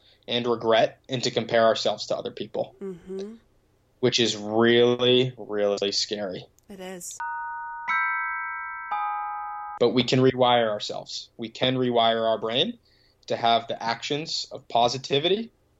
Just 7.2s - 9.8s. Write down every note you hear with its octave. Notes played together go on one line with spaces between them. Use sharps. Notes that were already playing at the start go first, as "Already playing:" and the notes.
Already playing: A#5 D#6 F#6
B5 E6 G6 B6 C#7
G#5 B5 D#6